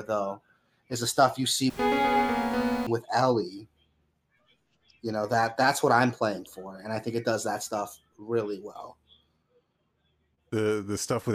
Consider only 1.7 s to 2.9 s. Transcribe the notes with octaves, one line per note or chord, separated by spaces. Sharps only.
B3 G#4
C#4
B3
B3
A#3
B3